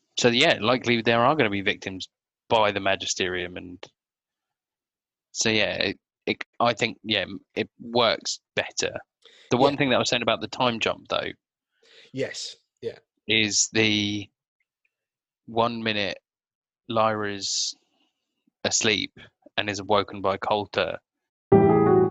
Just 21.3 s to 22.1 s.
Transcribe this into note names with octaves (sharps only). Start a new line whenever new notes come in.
A2 E3 G3 G4
G#4
F#4